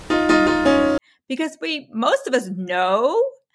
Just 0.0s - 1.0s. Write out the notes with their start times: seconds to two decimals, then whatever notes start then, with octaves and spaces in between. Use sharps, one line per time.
0.10 D#4 F4
0.29 D#4 F4
0.47 D#4 F4
0.65 C#4 D#4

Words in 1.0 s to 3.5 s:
Because we, most of us know